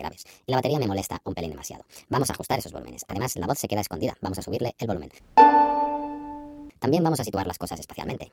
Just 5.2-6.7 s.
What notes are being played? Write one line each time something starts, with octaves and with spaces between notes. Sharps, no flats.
D4 A#4 A5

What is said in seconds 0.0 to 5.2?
graves y la batería me molesta un pelín demasiado. Vamos a ajustar esos volúmenes. Además, la voz se queda escondida. Vamos a subirle el volumen.